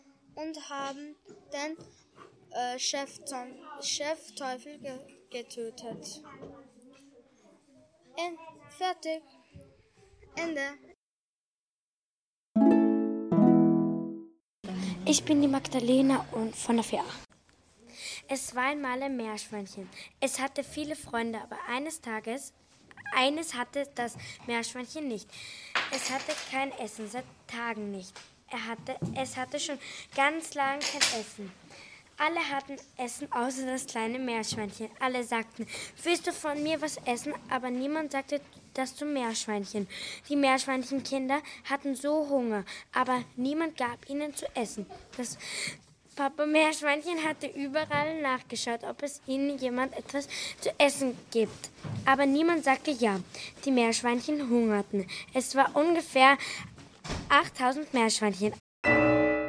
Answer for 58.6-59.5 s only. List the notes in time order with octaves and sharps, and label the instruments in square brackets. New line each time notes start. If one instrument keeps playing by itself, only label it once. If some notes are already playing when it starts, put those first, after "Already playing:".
[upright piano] B1 D5 B6 E7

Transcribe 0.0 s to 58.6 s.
und haben den äh, Chef, Chef Teufel ge getötet. En fertig. Ende. Ich bin die Magdalena und von der FIA. Es war einmal ein Meerschweinchen. Es hatte viele Freunde, aber eines Tages, eines hatte das Meerschweinchen nicht. Es hatte kein Essen, seit Tagen nicht. Er hatte, es hatte schon ganz lange kein Essen. Alle hatten Essen, außer das kleine Meerschweinchen. Alle sagten, willst du von mir was essen? Aber niemand sagte das zum Meerschweinchen. Die Meerschweinchenkinder hatten so Hunger, aber niemand gab ihnen zu essen. Das Papa Meerschweinchen hatte überall nachgeschaut, ob es ihnen jemand etwas zu essen gibt. Aber niemand sagte ja. Die Meerschweinchen hungerten. Es war ungefähr 8000 Meerschweinchen.